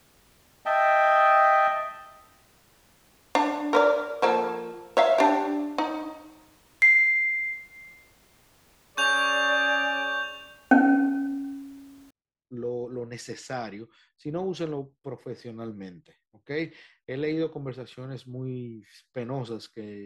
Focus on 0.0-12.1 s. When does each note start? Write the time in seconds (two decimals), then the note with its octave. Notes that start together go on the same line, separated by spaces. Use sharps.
0.66 D#5 E5 G5 A5
3.35 D4
3.73 A#4 B4 D5
4.22 F3 A#3 A4
4.97 C#5 E5 F5
5.18 D4 G4
5.78 D#4
6.82 C7
8.97 C#4 G#4 D5 C#6 G6 F7
10.71 C#4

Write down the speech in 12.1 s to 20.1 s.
lo, lo necesario, sino úsenlo profesionalmente, ¿ok? He leído conversaciones muy penosas que